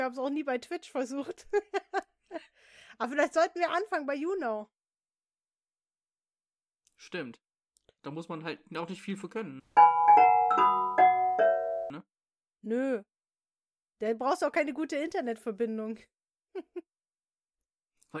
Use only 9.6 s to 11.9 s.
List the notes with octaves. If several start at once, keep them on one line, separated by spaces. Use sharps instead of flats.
B4 G#5 B5
G#5
A#4 F#5 A#5
E6
F#4 B5 D#6
F#4 D#5 F#5
A#4 C#5 E5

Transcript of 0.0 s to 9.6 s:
haben es auch nie bei Twitch versucht. aber vielleicht sollten wir anfangen bei Juno. Stimmt. Da muss man halt auch nicht viel für können,